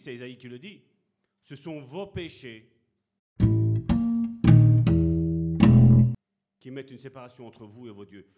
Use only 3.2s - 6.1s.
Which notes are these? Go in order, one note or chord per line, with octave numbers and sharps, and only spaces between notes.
A1 E4
A#3
A#1 D#3
E2
E1 A3